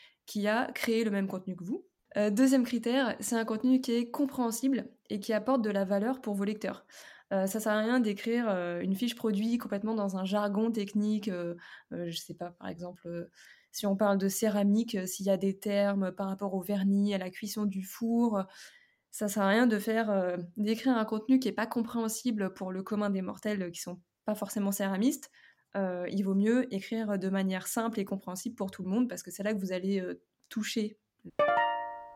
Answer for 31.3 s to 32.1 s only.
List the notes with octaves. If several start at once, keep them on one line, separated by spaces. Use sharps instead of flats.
D5
F5
A#5